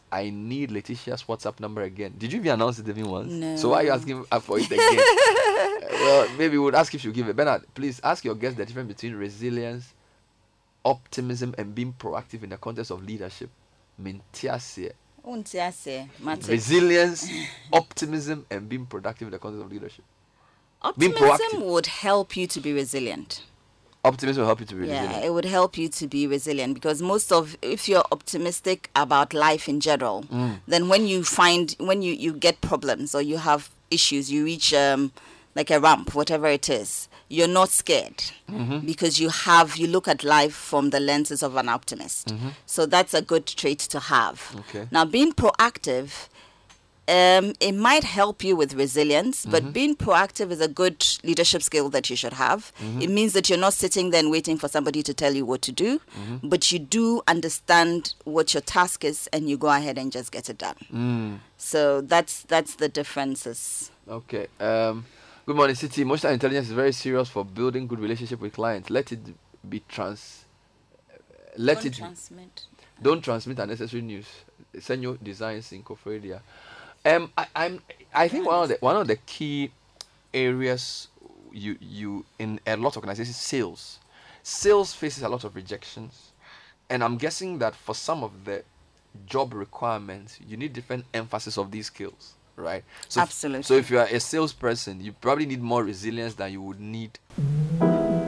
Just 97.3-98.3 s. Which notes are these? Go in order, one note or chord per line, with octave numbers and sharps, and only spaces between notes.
C#3
D3
D#3
E3
D#3 F3 G#3 B3 E4 G4
E3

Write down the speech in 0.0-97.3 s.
I need Letitia's WhatsApp number again. Did you even announce it even once? No. So why are you asking for it again? Well, maybe we would ask if you give it. Bernard, please ask your guest the difference between resilience, optimism, and being proactive in the context of leadership. Mintiasie. Won't say, Resilience, optimism, and being productive in the context of leadership. Optimism would help you to be resilient. Optimism will help you to be Yeah, resilient. it would help you to be resilient because most of if you're optimistic about life in general, Mm. then when you find when you you get problems or you have issues, you reach um like a ramp, whatever it is, you're not scared Mm-hmm. because you have you look at life from the lenses of an optimist. So that's a good trait to have. Mm-hmm. Okay. Now, being proactive um, it might help you with resilience, Mm-hmm. but being proactive is a good leadership skill that you should have. Mm-hmm. It means that you're not sitting there and waiting for somebody to tell you what to do, Mm-hmm. but you do understand what your task is and you go ahead and just get it done. Mm. So that's that's the differences. Okay. Um, good morning, Citi. Emotional intelligence is very serious for building good relationship with clients. Let it be trans. Let Don't it transmit. don't transmit unnecessary news. Send your designs in Koforia. Um, I, I'm. I think one of the one of the key areas you you in a lot of organizations sales. Sales faces a lot of rejections, and I'm guessing that for some of the job requirements, you need different emphasis of these skills, right? So if- Absolutely. so if you are a salesperson, you probably need more resilience than you would need